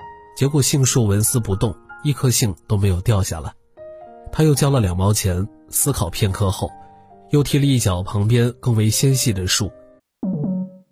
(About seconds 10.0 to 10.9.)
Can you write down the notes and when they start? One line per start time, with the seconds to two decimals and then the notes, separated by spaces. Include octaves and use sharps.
10.23 F#3
10.33 D3
10.44 F#3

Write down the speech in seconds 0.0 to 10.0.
结果杏树纹丝不动，一颗杏都没有掉下来。他又交了两毛钱，思考片刻后，又踢了一脚旁边更为纤细的树，